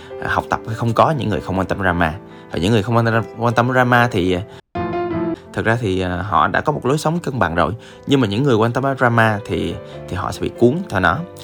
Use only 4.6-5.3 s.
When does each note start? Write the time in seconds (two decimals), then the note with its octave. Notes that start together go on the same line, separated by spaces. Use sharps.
4.75 A1 A2 F3 F4
4.93 F4
5.11 A2 F3 E4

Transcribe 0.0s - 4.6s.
à, học tập không có những người không quan tâm drama. Và những người không quan tâm quan tâm drama thì à,